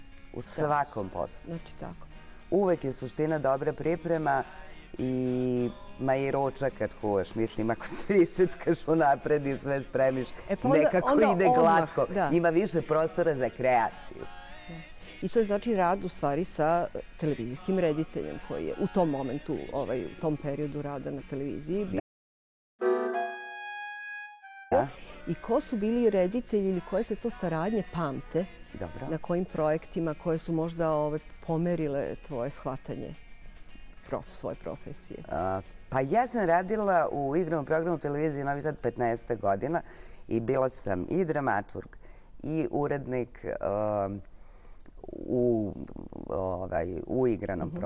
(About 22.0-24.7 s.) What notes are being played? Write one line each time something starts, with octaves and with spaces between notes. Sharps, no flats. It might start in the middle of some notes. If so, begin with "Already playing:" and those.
A3 B3 F#4 G4 B4
F5 G#5
G5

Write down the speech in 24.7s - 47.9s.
Da. I ko su bili reditelji ili koje se to saradnje pamte? Dobro. Na kojim projektima koje su možda ovaj, pomerile tvoje shvatanje prof, svoje profesije? A, pa ja sam radila u igranom programu televizije Novi Sad 15. godina i bila sam i dramaturg i urednik um, u, ovaj, u igranom uh mhm.